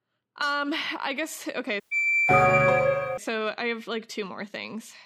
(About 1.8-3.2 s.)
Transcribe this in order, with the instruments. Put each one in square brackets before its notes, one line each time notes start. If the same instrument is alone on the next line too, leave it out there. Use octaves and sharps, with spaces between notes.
[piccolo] D7
[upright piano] D2 B2 [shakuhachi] C#5 [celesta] F#5 D#6
[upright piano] C5